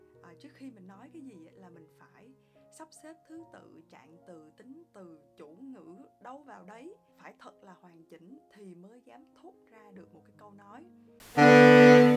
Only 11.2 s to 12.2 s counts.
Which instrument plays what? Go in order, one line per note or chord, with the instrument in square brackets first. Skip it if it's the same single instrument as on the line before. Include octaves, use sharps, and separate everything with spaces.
[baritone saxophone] D3 [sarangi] B3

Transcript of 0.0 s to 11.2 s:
À, trước khi mình nói cái gì là mình phải sắp xếp thứ tự trạng từ tính từ chủ ngữ đâu vào đấy. Phải thật là hoàn chỉnh thì mới dám thốt ra được một cái câu nói.